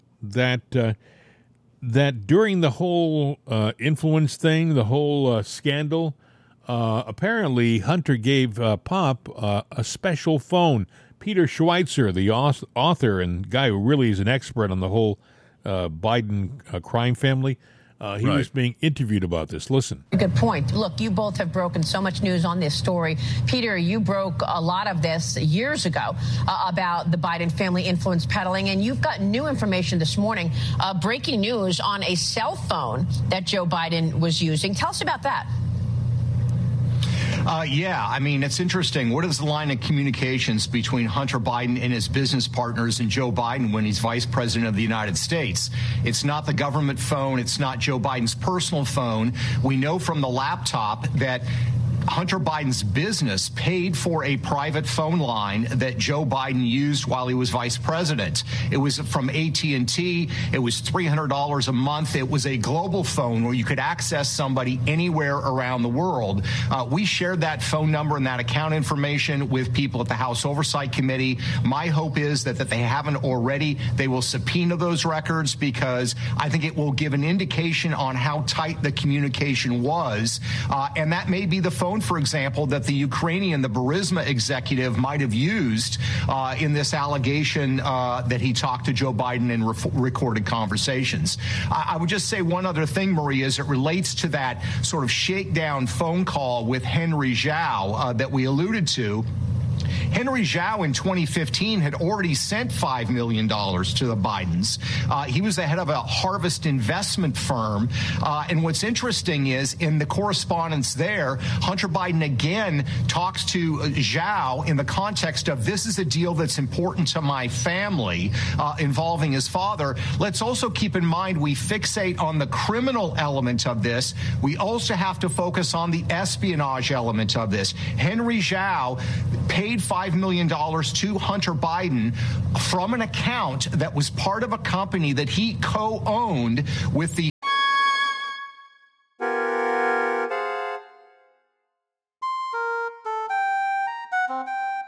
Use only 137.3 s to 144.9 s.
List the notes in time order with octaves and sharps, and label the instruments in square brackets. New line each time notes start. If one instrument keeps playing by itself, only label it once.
[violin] C#6 G#6
[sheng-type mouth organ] B3 F4 G4 A#4 F#5 G#5
G#4 C5 F5 F#5 A5
[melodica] C6
A#4
A4
G5
A#5
F#5
C4
G5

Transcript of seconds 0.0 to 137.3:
that uh, that during the whole uh, influence thing, the whole uh, scandal, apparently Hunter gave Pop a special phone Peter Schweizer, the author and guy who really is an expert on the whole Biden uh, crime family, uh, he right. was being interviewed about this. Listen. Good point. Look, you both have broken so much news on this story. Peter, you broke a lot of this years ago uh, about the Biden family influence peddling, and you've got new information this morning, uh, breaking news on a cell phone that Joe Biden was using. Tell us about that. Uh, yeah, I mean, it's interesting. What is the line of communications between Hunter Biden and his business partners and Joe Biden when he's vice president of the United States? It's not the government phone. It's not Joe Biden's personal phone. We know from the laptop that Hunter Biden's business paid for a private phone line that Joe Biden used while he was vice president. It was from AT&T. It was $300 a month. It was a global phone where you could access somebody anywhere around the world. Uh, we shared that phone number and that account information with people at the House Oversight Committee. My hope is that, that they haven't already, they will subpoena those records because I think it will give an indication on how tight the communication was. Uh, and that may be the phone phone, for example, that the Ukrainian, the Burisma executive might have used uh, in this allegation uh, that he talked to Joe Biden in re- recorded conversations. I-, I would just say one other thing, Maria, as it relates to that sort of shakedown phone call with Henry Zhao uh, that we alluded to. Henry Zhao in 2015 had already sent $5 million to the Bidens. Uh, he was the head of a harvest investment firm. Uh, and what's interesting is in the correspondence there, Hunter Biden again talks to Zhao in the context of this is a deal that's important to my family uh, involving his father. Let's also keep in mind we fixate on the criminal element of this. We also have to focus on the espionage element of this. Henry Zhao paid $5 million to Hunter Biden from an account that was part of a company that he co owned with the